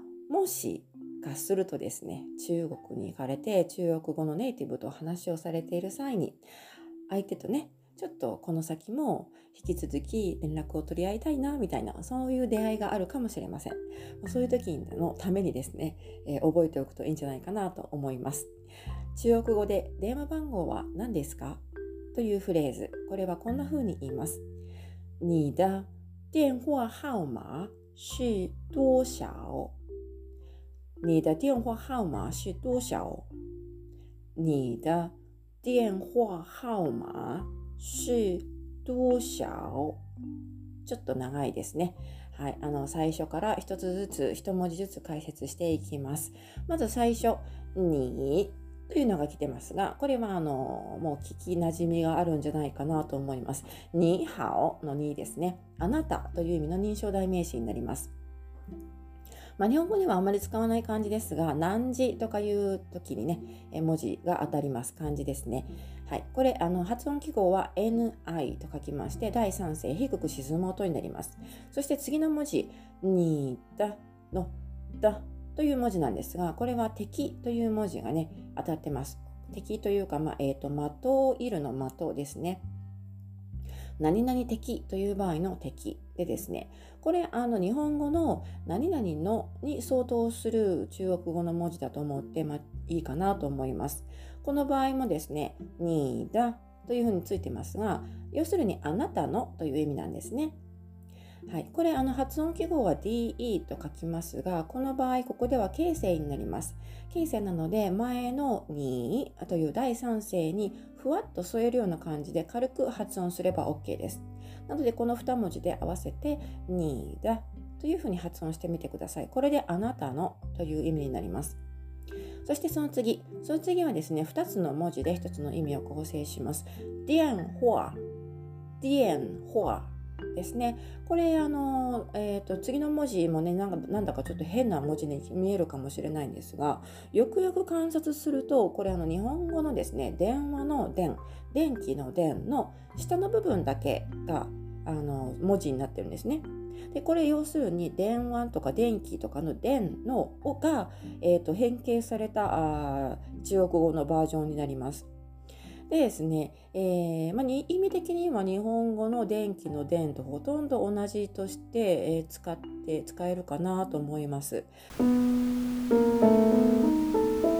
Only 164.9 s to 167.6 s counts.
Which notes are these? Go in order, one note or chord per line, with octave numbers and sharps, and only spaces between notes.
B3
A#3
A3
B3
D#4
A4
E4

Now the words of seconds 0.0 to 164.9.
もしかするとですね、中国に行かれて中国語のネイティブと話をされている際に、相手とね、ちょっとこの先も引き続き連絡を取り合いたいな、みたいな、そういう出会いがあるかもしれません。そういう時のためにですね、えー、覚えておくといいんじゃないかなと思います。中国語で電話番号は何ですか？というフレーズ。これはこんな風に言います。你的電話号碼是多少你的電話号碼是多少你的電話号碼是多少ちょっと長いですね。はい。あの、最初から一つずつ、一文字ずつ解説していきます。まず最初、にというのが来てますが、これはあの、もう聞き馴染みがあるんじゃないかなと思います。にはおのにですね。あなたという意味の認証代名詞になります。まあ、日本語にはあまり使わない漢字ですが、何時とかいう時にね、文字が当たります。漢字ですね。はい。これ、あの、発音記号は ni と書きまして、第三声低く沈む音になります。そして次の文字、にだのだという文字なんですが、これは敵という文字がね、当たってます。敵というか、まあ、えっ、ー、と、的をいるの的ですね。何々的という場合の敵でですね、これ、あの、日本語の何々のに相当する中国語の文字だと思って、ま、いいかなと思います。この場合もですね、にだというふうについてますが、要するにあなたのという意味なんですね。はい、これあの発音記号は DE と書きますが、この場合ここでは形声になります。形声なので前のにという第三声にふわっと添えるような感じで軽く発音すれば OK です。なのでこの2文字で合わせてにだ というふうに発音してみてください。これであなたのという意味になります。そしてその次、その次はですね、2つの文字で1つの意味を構成します。ディエンホア、ディエンホアですね。これ、あの、え、ー、と、次の文字もねなんか、なんだかちょっと変な文字に見えるかもしれないんですが、よくよく観察すると、これ、あの、日本語のですね、電話の電、電気の電の下の部分だけが、あの、文字になってるんですね。で、これ要するに電話とか電気とかの電のが、えーと変形されたあ中国語のバージョンになります。でですね、えーまあ、意味的には日本語の電気の電とほとんど同じとして、え、使って使えるかなと思います。